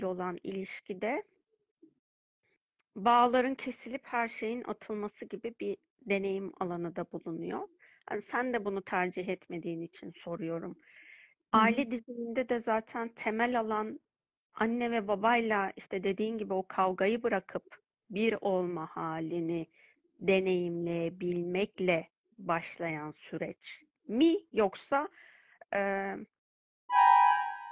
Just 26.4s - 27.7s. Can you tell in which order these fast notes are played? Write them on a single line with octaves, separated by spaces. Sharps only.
B5 G#5 G5 A#5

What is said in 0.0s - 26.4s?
olan ilişkide bağların kesilip her şeyin atılması gibi bir deneyim alanı da bulunuyor. Yani sen de bunu tercih etmediğin için soruyorum. Aile diziminde de zaten temel alan anne ve babayla işte dediğin gibi o kavgayı bırakıp bir olma halini deneyimleyebilmekle başlayan süreç mi yoksa e,